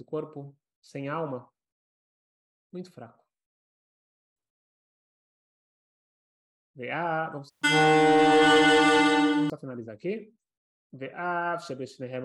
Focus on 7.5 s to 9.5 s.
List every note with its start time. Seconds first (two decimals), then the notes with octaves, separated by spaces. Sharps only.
7.64 D#3 D4